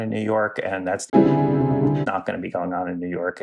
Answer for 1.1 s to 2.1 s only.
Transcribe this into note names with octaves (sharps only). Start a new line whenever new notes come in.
C#3 E3 G3 C4 E4 G#4
D3
C#3
C3
C3
C#3
D3